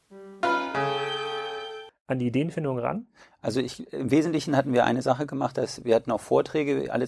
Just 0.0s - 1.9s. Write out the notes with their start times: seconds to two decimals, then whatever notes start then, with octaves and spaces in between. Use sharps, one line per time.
0.10 G3
0.43 C#4 D#4 F4 B4
0.75 C#3 A4 G5 G6